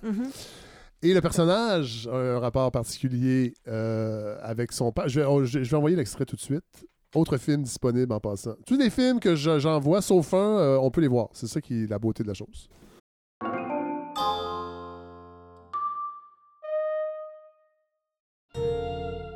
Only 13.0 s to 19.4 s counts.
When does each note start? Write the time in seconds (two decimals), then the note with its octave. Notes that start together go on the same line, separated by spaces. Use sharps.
13.41 A2 B3 C4 F#4 F5 C#6
13.53 F3 C7 D#7
13.70 D4 D5 A5 D7
14.16 F2 C5 G#5 A5 D#6
15.73 D6
16.63 D#5
18.55 E1 C#3 F3 G4 A4 A#4 F5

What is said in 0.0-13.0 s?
Mhm. Et le personnage a un rapport particulier euh, avec son père. Je vais, oh, je, je vais envoyer l'extrait tout de suite. Autre film disponible en passant. Tous les films que je- j'envoie, sauf un, euh, on peut les voir. C'est ça qui est la beauté de la chose.